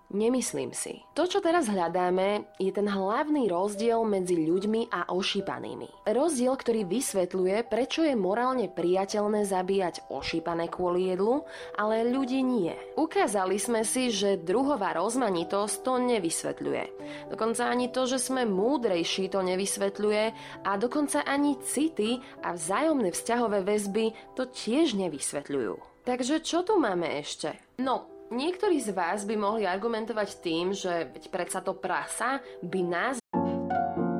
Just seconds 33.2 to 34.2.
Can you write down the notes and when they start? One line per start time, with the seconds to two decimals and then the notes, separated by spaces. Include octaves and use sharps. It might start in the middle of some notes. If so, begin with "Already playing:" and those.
33.33 F#2 F3 A#3 C#4 A5
33.70 F#5
33.75 F5
33.97 F3 A#3 C#4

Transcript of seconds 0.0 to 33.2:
Nemyslím si. To, čo teraz hľadáme, je ten hlavný rozdiel medzi ľuďmi a ošípanými. Rozdiel, ktorý vysvetľuje, prečo je morálne priateľné zabíjať ošípané kvôli jedlu, ale ľudí nie. Ukázali sme si, že druhová rozmanitosť to nevysvetľuje. Dokonca ani to, že sme múdrejší, to nevysvetľuje a dokonca ani city a vzájomné vzťahové väzby to tiež nevysvetľujú. Takže čo tu máme ešte? No, Niektorí z vás by mohli argumentovať tým, že veď predsa to prasa by nás